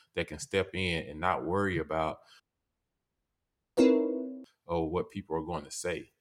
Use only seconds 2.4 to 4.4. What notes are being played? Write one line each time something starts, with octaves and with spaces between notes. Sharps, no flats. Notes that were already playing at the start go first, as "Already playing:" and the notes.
C4 D#4 E4 A#4 B4 C#5